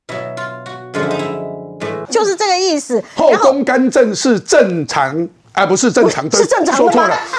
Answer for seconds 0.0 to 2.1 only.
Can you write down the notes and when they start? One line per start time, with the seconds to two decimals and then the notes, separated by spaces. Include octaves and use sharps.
0.09 B2 F#3 E4
0.37 F4
0.66 F#4
0.94 F#2 D3 F3 G#3 F4
1.03 E4
1.11 D#4
1.19 E4
1.80 A2 E3 G#3